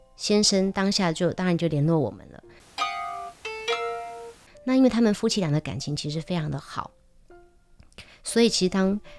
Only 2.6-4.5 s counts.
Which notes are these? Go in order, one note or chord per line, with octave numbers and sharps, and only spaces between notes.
G4 F5 F#5 D#6
A4
A#4 F5 E6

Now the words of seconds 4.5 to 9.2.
那因为他们夫妻俩的感情其实非常的好，所以其实当